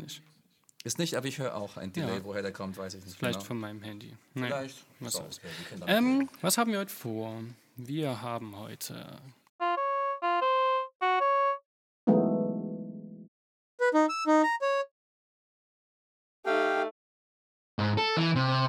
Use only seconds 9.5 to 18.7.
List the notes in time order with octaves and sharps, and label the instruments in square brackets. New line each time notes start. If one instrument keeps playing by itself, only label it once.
[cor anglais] F4
C#5
F4
C5
F#4
C#5
[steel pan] E3 F#3 G#3 A3 B3 D#4
[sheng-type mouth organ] B4
D#4
E6
D#4
A#5
C#5
[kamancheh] A3 D#4 [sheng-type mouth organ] G4 F5 G5
[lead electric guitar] G#2
A4
E3
C3